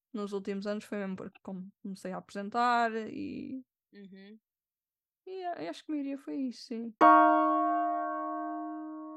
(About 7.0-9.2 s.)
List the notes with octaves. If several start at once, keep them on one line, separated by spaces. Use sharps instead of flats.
D#4 F5 C#6